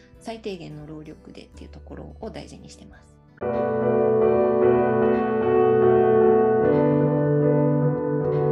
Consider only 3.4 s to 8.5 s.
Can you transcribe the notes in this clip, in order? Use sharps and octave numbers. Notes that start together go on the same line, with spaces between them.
B2 A3 F#4 B4 D5
B2 A3 F#4 B4 D5
B2 A3 F#4 B4 D5
B2 A3 F#4 B4 D5
B2 A3 F#4
B2 A3 F#4
B2 A3 F#4
B2 A3 F#4
D3 B3 D4
D3 B3 D4
D3 B3 D4
D3 B3 D4
D3 B3 F#4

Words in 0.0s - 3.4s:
最低限の労力でっていうところを大事にしてます。